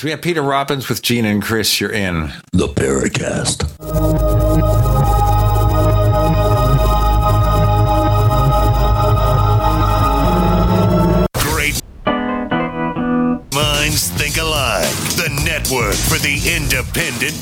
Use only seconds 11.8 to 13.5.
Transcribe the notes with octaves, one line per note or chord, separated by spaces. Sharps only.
G#3 B3 D4 D5
C5
E3 B3 D4 B4
C5
B4
E3 B3 D4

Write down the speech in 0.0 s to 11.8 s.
We have Peter Robbins with Gene and Chris. You're in the Paracast. Great